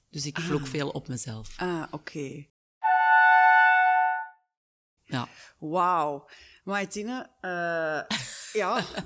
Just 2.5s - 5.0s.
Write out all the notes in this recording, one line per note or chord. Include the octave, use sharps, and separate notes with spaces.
F#5 A5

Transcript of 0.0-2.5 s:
Dus ik vloek veel op mezelf. Ah, oké.